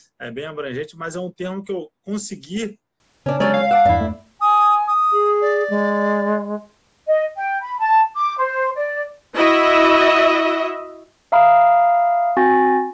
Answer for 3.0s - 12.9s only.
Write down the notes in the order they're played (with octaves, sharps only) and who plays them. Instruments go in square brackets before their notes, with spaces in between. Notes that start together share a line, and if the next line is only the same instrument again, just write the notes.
[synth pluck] C#3 [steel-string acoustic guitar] C#4 D4
[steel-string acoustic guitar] D3 F#3 C#4 [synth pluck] G#3 [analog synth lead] D5
[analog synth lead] F5
[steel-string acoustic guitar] F#5 [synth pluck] A5 D6 E6
[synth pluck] E2 G2 [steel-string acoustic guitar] D4 E4
[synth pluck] A3
[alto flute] G#5 [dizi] D#6
[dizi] D#6
[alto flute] G#4
[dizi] D5
[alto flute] G#3
[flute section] D#5
G5
B5
A5
D6
C5
D5
[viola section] E4 F#4 D#5 E5
[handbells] E5 F5 A#5 B5 D#6 F6
C4 F#4 G#5 A6 A#6